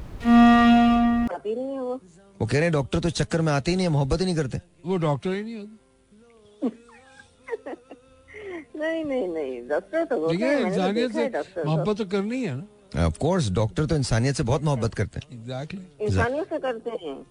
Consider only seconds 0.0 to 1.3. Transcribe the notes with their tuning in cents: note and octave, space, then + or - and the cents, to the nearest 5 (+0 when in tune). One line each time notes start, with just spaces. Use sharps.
A#3 +25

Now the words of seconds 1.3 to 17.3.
आती नहीं है वो। वो कह रहे हैं डॉक्टर तो चक्कर में आते ही नहीं है मोहब्बत ही नहीं करते। वो डॉक्टर ही नहीं होता। नहीं नहीं नहीं डॉक्टर तो देखिए तो इंसानियत से मोहब्बत तो करनी है ना। ऑफ़ कोर्स डॉक्टर तो इंसानियत से बहुत मोहब्बत करते हैं। एग्जैक्टली इंसानियत से करते हैं हम्म।